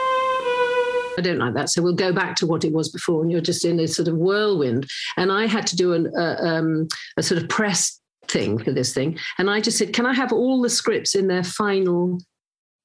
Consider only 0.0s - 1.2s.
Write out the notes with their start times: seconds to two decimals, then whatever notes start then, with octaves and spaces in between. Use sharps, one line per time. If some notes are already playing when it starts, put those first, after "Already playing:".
Already playing: C5
0.42 B4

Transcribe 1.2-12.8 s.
i don't like that. So we'll go back to what it was before and you're just in this sort of whirlwind. And i had to do an, a, um, a sort of press thing for this thing and i just said can i have all the scripts in their final